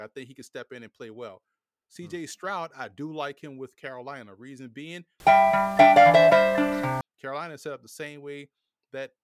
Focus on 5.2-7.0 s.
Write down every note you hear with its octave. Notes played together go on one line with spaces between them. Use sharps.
G3 E5 G5
G3
D4 E5 G5
D5 F5
E3
C5 E5
G3 C5 E5
D4
C3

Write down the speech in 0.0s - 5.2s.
I think he can step in and play well. CJ mm. Stroud, I do like him with Carolina. Reason being,